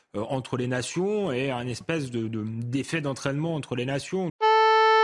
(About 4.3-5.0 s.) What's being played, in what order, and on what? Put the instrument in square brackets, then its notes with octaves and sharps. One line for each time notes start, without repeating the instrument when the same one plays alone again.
[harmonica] A4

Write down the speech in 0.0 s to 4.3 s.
entre les nations et un espèce de, d'effet d'entraînement entre les nations.